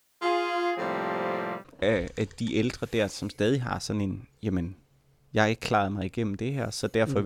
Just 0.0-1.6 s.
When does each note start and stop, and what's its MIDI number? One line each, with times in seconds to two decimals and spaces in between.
0.22 0.73 65
0.22 0.73 68
0.77 1.54 45
0.77 1.54 48
0.77 1.54 53
0.77 1.54 55
0.77 1.54 58
0.77 1.54 60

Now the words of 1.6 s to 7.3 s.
af, af de ældre der, som stadig har sådan en, jamen, jeg har ikke klaret mig igennem det her, så derfor mm.